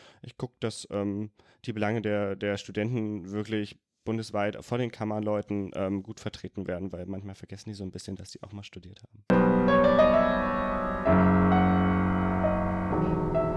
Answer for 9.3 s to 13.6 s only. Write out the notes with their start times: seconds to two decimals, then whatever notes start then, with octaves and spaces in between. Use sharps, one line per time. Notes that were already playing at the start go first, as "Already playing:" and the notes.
Already playing: B1 B2 G3 B3 C5
9.68 C#5
9.84 D5
9.99 D#5
10.14 E5
11.05 F#1 F#2 C#3 E5
11.52 F#5
12.44 D#5
12.90 E1 D#2 D#3 F#3
13.35 E5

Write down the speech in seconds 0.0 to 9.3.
ich gucke, dass ähm, die Belange der, der Studenten wirklich bundesweit vor den Kammerleuten ähm, gut vertreten werden, weil manchmal vergessen die so ein bisschen, dass die auch mal studiert haben.